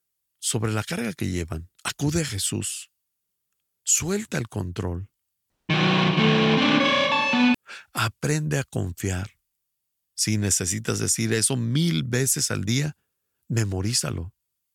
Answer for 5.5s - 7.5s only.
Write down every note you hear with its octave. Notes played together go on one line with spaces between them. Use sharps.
D#3 F#3
D#3 A3
C4 D4
C#5 D5
A5
B3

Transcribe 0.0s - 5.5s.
sobre la carga que llevan, acude a Jesús. Suelta el control.